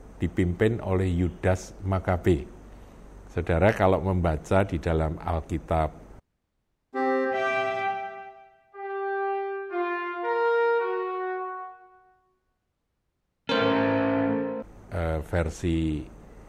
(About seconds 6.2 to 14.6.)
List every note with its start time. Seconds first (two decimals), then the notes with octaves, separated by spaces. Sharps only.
6.94 C4 G4
7.33 G4 E5 G5
8.74 G4
9.71 F4
10.23 A#4
10.80 F#4
13.49 A3 C#4 A#4 C5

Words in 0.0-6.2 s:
dipimpin oleh Yudas Makabe Saudara kalau membaca di dalam Alkitab